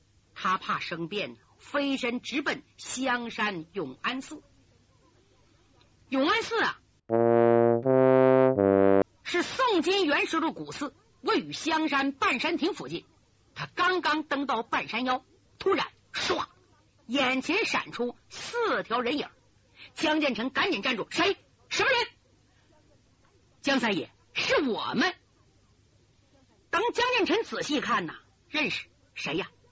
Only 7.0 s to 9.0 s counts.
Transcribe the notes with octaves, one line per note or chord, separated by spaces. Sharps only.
A#2
C3
G2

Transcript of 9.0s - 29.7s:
是宋金元时的古寺，位于香山半山亭附近。他刚刚登到半山腰，突然唰，眼前闪出四条人影。江建成赶紧站住：“谁？什么人？”江三爷，是我们。等江建成仔细看呐，认识谁呀？